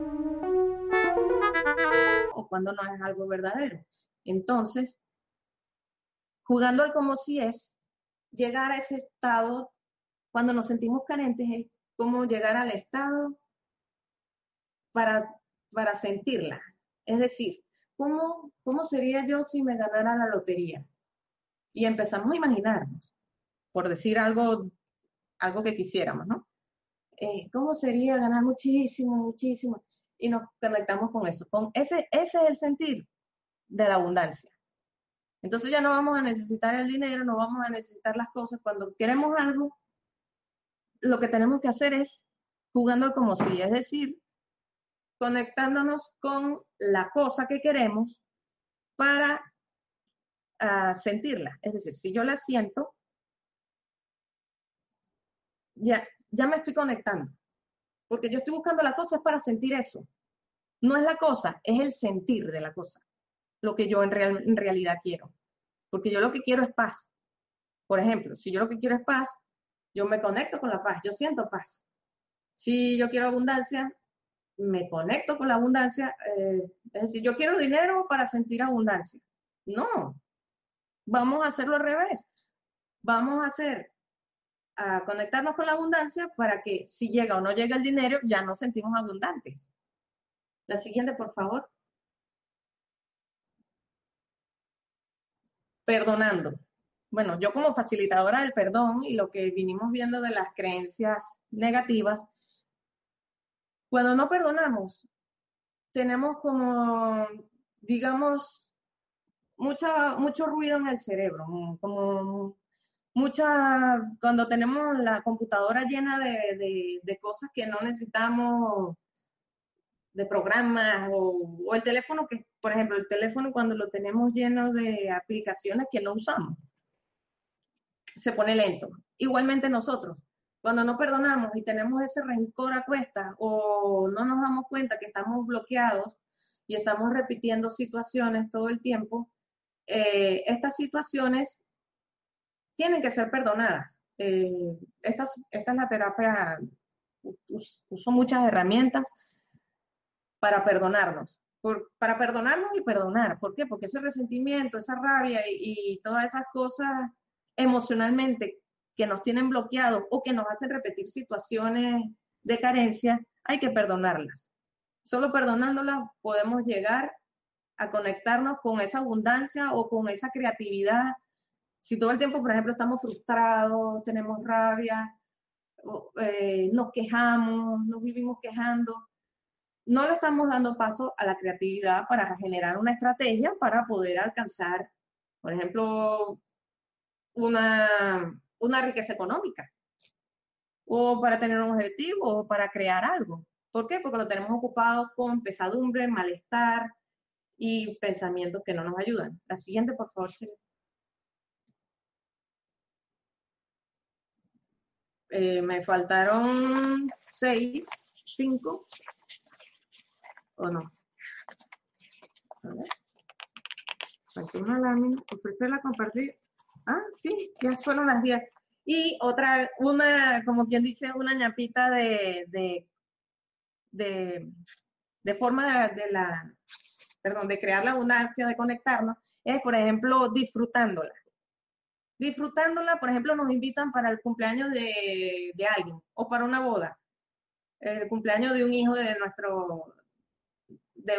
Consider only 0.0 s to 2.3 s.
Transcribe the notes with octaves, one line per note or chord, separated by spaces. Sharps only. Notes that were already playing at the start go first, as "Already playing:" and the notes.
Already playing: D4 D#4
F#4
F#4 A4
F4
A#4
B4
G#4
E4
D4
E4
D#4
E4 A#4
A4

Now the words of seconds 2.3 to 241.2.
o cuándo no es algo verdadero. Entonces, jugando al como sí es llegar a ese estado, cuando nos sentimos carentes, es como llegar al estado para, para sentirla. Es decir, ¿cómo, ¿cómo sería yo si me ganara la lotería? Y empezamos a imaginarnos, por decir algo, algo que quisiéramos, ¿no? Eh, ¿Cómo sería ganar muchísimo, muchísimo? Y nos conectamos con eso. Con ese, ese es el sentir de la abundancia. Entonces ya no vamos a necesitar el dinero, no vamos a necesitar las cosas. Cuando queremos algo, lo que tenemos que hacer es jugando como si, es decir, conectándonos con la cosa que queremos para a sentirla. Es decir, si yo la siento, ya, ya me estoy conectando. Porque yo estoy buscando la cosa es para sentir eso. No es la cosa, es el sentir de la cosa. Lo que yo en, en realidad quiero. Porque yo lo que quiero es paz. Por ejemplo, si yo lo que quiero es paz, yo me conecto con la paz, yo siento paz. Si yo quiero abundancia, me conecto con la abundancia. Eh, es decir, yo quiero dinero para sentir abundancia. No, vamos a hacerlo al revés. Vamos a hacer, a conectarnos con la abundancia para que si llega o no llega el dinero, ya nos sentimos abundantes. La siguiente, por favor. Perdonando. Bueno, yo como facilitadora del perdón y lo que vinimos viendo de las creencias negativas, cuando no perdonamos, tenemos como, digamos, mucha, mucho ruido en el cerebro, como mucha, cuando tenemos la computadora llena de, cosas que no necesitamos, de programas, o, el teléfono que, por ejemplo, el teléfono cuando lo tenemos lleno de aplicaciones que no usamos, se pone lento. Igualmente nosotros, cuando no perdonamos y tenemos ese rencor a cuestas o no nos damos cuenta que estamos bloqueados y estamos repitiendo situaciones todo el tiempo, eh, estas situaciones tienen que ser perdonadas. eh, esta, es la terapia, uso muchas herramientas para perdonarnos, para perdonarnos y perdonar. ¿Por qué? Porque ese resentimiento, esa rabia y, todas esas cosas emocionalmente que nos tienen bloqueados o que nos hacen repetir situaciones de carencia, hay que perdonarlas. Solo perdonándolas podemos llegar a conectarnos con esa abundancia o con esa creatividad si todo el tiempo, por ejemplo, estamos frustrados, tenemos rabia, eh, nos quejamos, nos vivimos quejando, no le estamos dando paso a la creatividad para generar una estrategia para poder alcanzar, por ejemplo, una, una riqueza económica, o para tener un objetivo, o para crear algo. ¿Por qué? Porque lo tenemos ocupado con pesadumbre, malestar y pensamientos que no nos ayudan. La siguiente, por favor. Eh, me faltaron seis, cinco, o no. A ver. Aquí una lámina, ofrecerla, compartir. Ah, sí, ya fueron las diez. Y otra, una, como quien dice, una ñapita de, de, de, forma de, la, perdón, de crear la abundancia, de conectarnos, es, por ejemplo, disfrutándola disfrutándola, por ejemplo, nos invitan para el cumpleaños de, alguien o para una boda, el cumpleaños de un hijo de nuestro, de